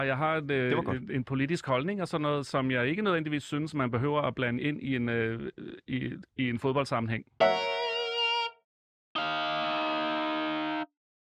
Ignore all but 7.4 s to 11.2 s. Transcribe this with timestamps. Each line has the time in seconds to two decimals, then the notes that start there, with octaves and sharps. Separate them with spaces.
7.41 A#4 C#5 E5 F#5
9.16 D#4 F5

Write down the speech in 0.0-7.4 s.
Jeg har en, øh, en, en politisk holdning og sådan noget, som jeg ikke nødvendigvis synes, man behøver at blande ind i en, øh, i, i en fodboldsammenhæng.